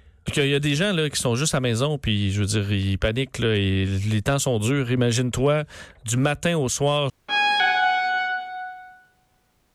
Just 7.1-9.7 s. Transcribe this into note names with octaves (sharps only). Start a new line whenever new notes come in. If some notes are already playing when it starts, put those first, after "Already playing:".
G#5
F#5